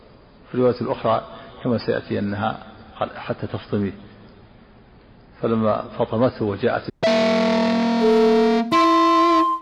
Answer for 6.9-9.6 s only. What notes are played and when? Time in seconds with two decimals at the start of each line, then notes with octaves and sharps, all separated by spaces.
7.04 A#3 E5
8.01 A4
8.72 E4 C6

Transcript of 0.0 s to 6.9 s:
في الرواية الأخرى كما سيأتي أنها حتى تفطمي. فلما فطمته وجاءت